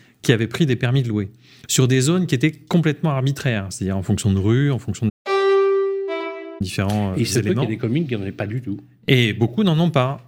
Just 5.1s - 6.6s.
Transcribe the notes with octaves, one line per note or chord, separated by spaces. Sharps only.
G4
E4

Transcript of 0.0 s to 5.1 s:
qui avaient pris des permis de louer sur des zones qui étaient complètement arbitraires, c'est-à-dire en fonction de rues, en fonction de